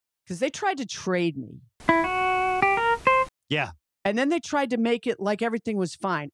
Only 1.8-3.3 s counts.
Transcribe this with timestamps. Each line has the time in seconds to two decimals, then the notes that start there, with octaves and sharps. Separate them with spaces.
1.89 E4
2.04 F#4
2.62 G4
2.77 A#4
3.07 C5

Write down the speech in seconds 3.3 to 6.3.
Yeah. And then they tried to make it like everything was fine.